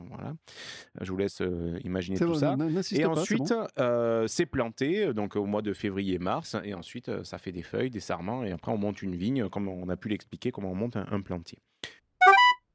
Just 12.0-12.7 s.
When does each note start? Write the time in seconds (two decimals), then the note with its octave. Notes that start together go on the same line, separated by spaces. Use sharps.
12.21 F#5
12.27 G4
12.32 G5
12.37 B5